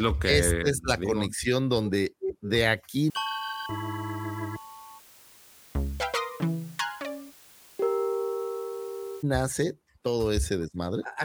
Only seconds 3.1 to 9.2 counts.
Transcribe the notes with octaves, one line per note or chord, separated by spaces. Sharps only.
A5 C#6 G6 F#7
G#2 E4
C#2
B4 E5 F5 G5
A#4 B4 C6 D6 D#6 A#6
C#3 E3
G#5 A#5 C6 F6 F#6 G#6
C#4 D5
G4 A#4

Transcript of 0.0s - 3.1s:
lo que. Esta es la digo. conexión donde de aquí